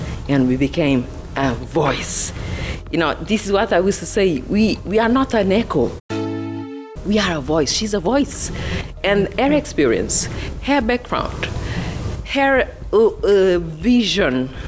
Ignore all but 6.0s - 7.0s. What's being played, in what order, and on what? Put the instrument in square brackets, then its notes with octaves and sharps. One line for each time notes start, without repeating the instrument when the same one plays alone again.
[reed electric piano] G#2 E4 [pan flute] C#4 [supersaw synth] A4